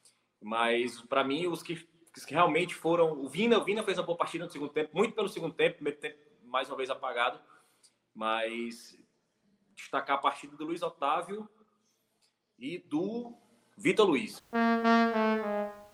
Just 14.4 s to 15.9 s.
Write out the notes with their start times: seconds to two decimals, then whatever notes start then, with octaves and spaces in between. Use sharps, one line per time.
14.54 A#3
14.83 A#3
15.13 A3
15.42 G#3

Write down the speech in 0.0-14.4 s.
mas para mim os que, que realmente foram, o Vina, o Vina fez uma boa partida no segundo tempo, muito pelo segundo tempo, primeiro tempo mais uma vez apagado, mas destacar a partida do Luiz Otávio e do Vitor Luiz.